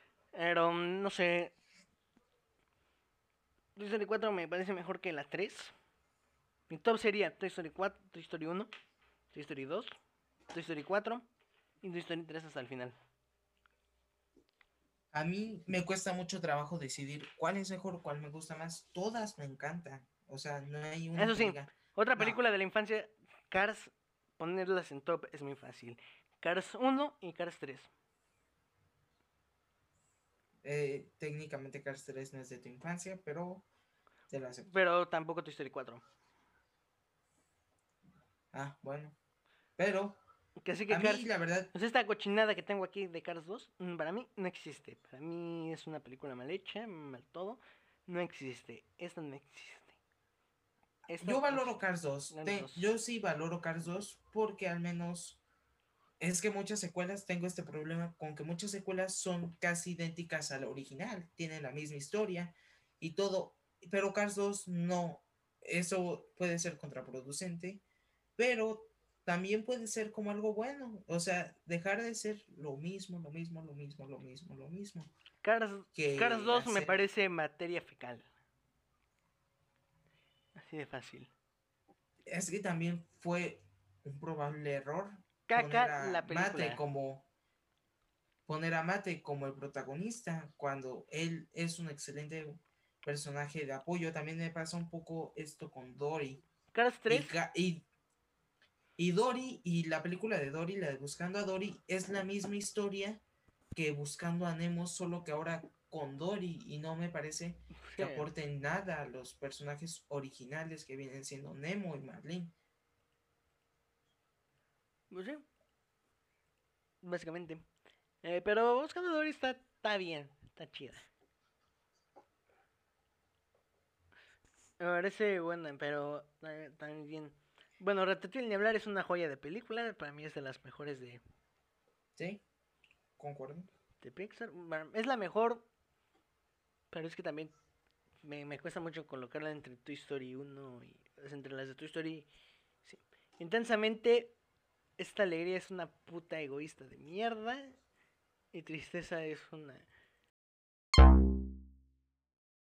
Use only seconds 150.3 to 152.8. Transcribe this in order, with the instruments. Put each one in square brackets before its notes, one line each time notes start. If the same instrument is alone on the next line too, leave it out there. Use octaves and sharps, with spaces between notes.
[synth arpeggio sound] C2 C6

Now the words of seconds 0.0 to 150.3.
Pero no sé. Toy Story 4 me parece mejor que la 3. Mi top sería Toy Story 4, Toy Story 1, Toy Story 2, Toy Story 4 y Toy Story 3 hasta el final. A mí me cuesta mucho trabajo decidir cuál es mejor, cuál me gusta más. Todas me encantan. O sea, no hay una Eso sí. diga, Otra No. película de la infancia, Cars, ponerlas en top es muy fácil. Cars 1 y Cars 3. Eh, técnicamente Cars 3 no es de tu infancia, pero te lo acepto. Pero tampoco Toy Story 4. Ah, bueno. Pero Que así que a Cars... mí la verdad, sea, esta cochinada que tengo aquí de Cars 2, mm, para mí no existe. Para mí es una película mal hecha, mal todo. No existe. Esta no existe. Esta yo valoro. Cars 2. Cars Te- 2. yo sí valoro Cars 2 porque al menos es que muchas secuelas, tengo este problema con que muchas secuelas son casi idénticas a la original, tienen la misma historia y todo, pero Cars 2 no. Eso puede ser contraproducente, pero también puede ser como algo bueno. O sea, dejar de ser lo mismo, lo mismo, lo mismo, lo mismo, lo mismo. Cars, Cars 2 me parece materia fecal. Así de fácil. Es que también fue un probable error. Caca poner a la película. Mate como poner a Mate como el protagonista cuando él es un excelente personaje de apoyo. También me pasa un poco esto con Dory. Cars Y, 3, ca- y, y Dory y la película de Dory, la de Buscando a Dory, es la misma historia que Buscando a Nemo, solo que ahora con Dory y no me parece que aporten nada a los personajes originales que vienen siendo Nemo y Marlene. Pues sí. Básicamente. Eh, pero Buscando Dory está, está bien, está chida. Me parece buena, pero eh, también... Bueno, Ratatouille ni hablar es una joya de película, para mí es de las mejores de, ¿Sí? Concuerdo. de Pixar. Es la mejor, pero es que también me, me cuesta mucho colocarla entre Toy Story 1 y es entre las de Toy Story. sí. Intensamente, esta alegría es una puta egoísta de mierda y tristeza es una...